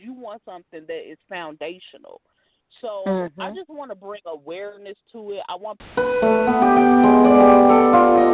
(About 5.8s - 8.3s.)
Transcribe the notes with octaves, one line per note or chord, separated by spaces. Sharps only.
B4
A3
B3
G4
G5
G#3
D5
G4
A4
F4
D#5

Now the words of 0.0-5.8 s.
you want something that is foundational. So I Mhm. just want to bring awareness to it. I want